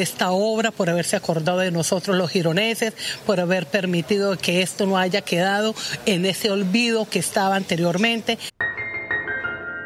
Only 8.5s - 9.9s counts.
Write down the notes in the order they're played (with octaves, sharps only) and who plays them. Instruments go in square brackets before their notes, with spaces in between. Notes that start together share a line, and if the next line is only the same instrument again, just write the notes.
[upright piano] A#6
C7
C7
A#6
G6
F6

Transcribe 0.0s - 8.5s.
esta obra, por haberse acordado de nosotros los gironeses, por haber permitido que esto no haya quedado en ese olvido que estaba anteriormente,